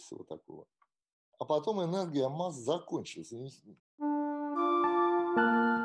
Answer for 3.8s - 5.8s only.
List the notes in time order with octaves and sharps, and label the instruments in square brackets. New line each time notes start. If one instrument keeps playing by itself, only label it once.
[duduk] D4
[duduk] F4 [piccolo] D6
[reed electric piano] A5
[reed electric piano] A#3 A5 F#6 [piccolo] F6